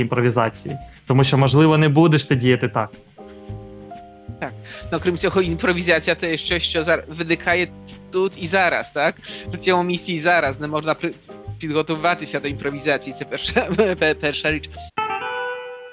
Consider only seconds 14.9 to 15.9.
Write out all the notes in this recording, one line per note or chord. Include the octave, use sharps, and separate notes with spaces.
A4
G4
B4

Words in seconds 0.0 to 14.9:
імпровізації. Тому що, можливо, не будеш ти діяти так. Так. Ну, крім цього, імпровізація це щось, що виникає тут і зараз, так? В цьому місці і зараз не можна при... підготуватися до імпровізації. Це перша перша річ.